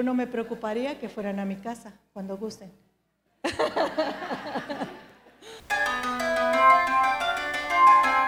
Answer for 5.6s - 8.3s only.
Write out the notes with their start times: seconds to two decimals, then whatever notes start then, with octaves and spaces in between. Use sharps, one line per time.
5.70 D4 G#5
5.86 B3
6.03 B3
6.20 E4
6.36 B3
6.53 C4
6.70 F4
6.87 C4
7.03 D4 G5
7.20 F#4 F5
7.37 D4 F#5
7.54 D4 F#5
7.70 F4 G5
7.87 D4 G#5
8.03 C4 G#5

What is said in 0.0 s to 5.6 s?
no me preocuparía que fueran a mi casa cuando gusten.